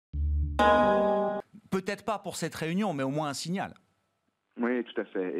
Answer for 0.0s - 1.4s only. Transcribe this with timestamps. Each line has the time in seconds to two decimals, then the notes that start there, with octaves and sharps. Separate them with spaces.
0.13 D2
0.59 G#3 A#3 B3 G#5
0.83 G3